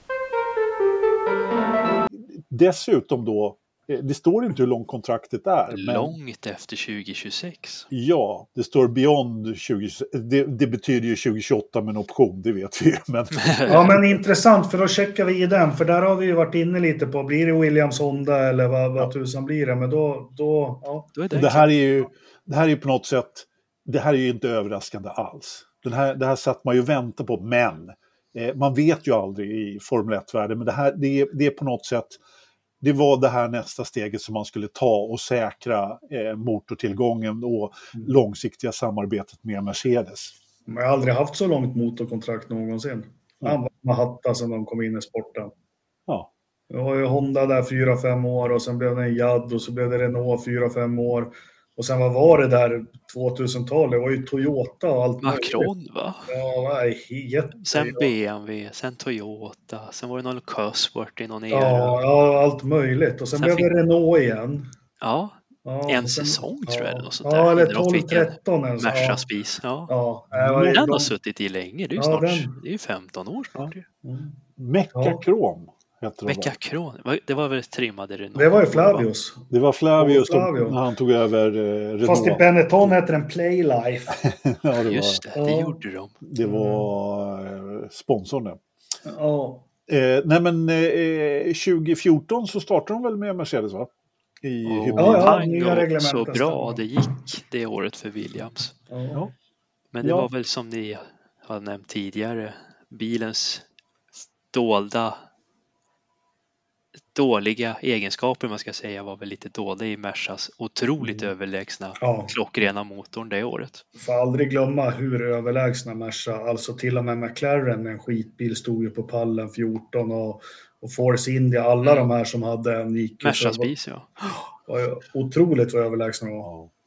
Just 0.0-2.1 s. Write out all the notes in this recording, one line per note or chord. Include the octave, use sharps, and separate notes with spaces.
C5
A#4
A4
G4
A4
G3 A#4
A#3 A4
A3
E5
F3 G3 E6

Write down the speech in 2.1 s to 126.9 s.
dessutom då det står inte hur långt kontraktet är. Långt men... efter 2026. Ja, det står beyond 2026. Det, det, betyder ju 2028 med en option, det vet vi men... Ja, men intressant, för då checkar vi i den. För där har vi ju varit inne lite på, blir det Williams Honda eller vad, vad ja. tusan blir det? Men då... då, ja. då är det, det, här är ju, det här är ju på något sätt, det här är ju inte överraskande alls. Den här, det här satt man ju och väntade på, men eh, man vet ju aldrig i Formel 1-världen, men det här det är, det är på något sätt det var det här nästa steget som man skulle ta och säkra eh, motortillgången och mm. långsiktiga samarbetet med Mercedes. Man har aldrig haft så långt motorkontrakt någonsin. Han var hatta sedan de kom in i sporten. Ja. Det var ju Honda där 4-5 år och sen blev det en Jad och så blev det Renault 4-5 år. Och sen vad var det där 2000-talet? Det var ju Toyota och allt Macron va? Ja, jätte... Sen BMW, sen Toyota, sen var det någon Cosworth i någon era. Ja, ja allt möjligt. Och sen, sen blev det Renault igen. Ja, ja en sen, säsong ja, tror jag. Eller sånt ja, eller 12-13 ens. Merca ja. Spis. Ja. Ja, den de... har suttit i länge. Det är ju snart, den... det är 15 år snart. Ja. Mm. Mecka Hette Mekakron, det var väl trimmade Renault? Det var ju Flavius. Det var Flavius Flavio. när han tog över eh, Renault. Fast i Benetton hette den Playlife. ja, det Just var, det, det ja. gjorde de. Det var eh, sponsorn det. Ja. Eh, nej men eh, 2014 så startade de väl med Mercedes va? I oh, ja, ja, nya så bra det gick det året för Williams. Ja. Men det ja. var väl som ni har nämnt tidigare, bilens dolda dåliga egenskaper man ska säga var väl lite dolda i Mersas otroligt mm. överlägsna ja. klockrena motorn det året. Får aldrig glömma hur överlägsna Merca, alltså till och med McLaren med en skitbil stod ju på pallen 14 och, och Force India, alla mm. de här som hade en gick Mercas vis ja. Var otroligt vad överlägsna de var.